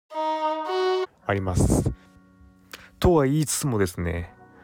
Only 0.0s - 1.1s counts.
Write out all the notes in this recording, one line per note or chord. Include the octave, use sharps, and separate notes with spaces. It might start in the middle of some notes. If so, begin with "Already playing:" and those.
D#4
F#4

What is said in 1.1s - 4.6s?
あります。とは言いつつもですね